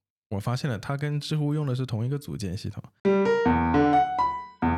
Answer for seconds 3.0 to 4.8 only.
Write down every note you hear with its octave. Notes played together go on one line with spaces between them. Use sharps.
G3
A#4
E2
D3
F#5
B5
E2